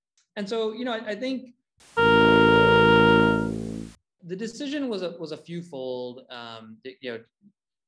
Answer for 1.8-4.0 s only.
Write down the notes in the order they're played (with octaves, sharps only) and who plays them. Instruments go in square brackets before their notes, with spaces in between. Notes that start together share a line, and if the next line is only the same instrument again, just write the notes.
[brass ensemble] A1 [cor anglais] A#4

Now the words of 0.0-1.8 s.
And so, you know, I, I, think